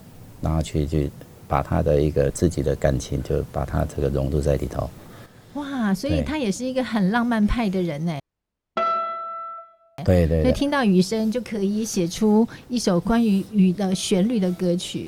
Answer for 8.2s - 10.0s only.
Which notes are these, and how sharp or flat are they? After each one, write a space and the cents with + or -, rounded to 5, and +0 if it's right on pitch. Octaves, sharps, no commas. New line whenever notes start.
E5 +20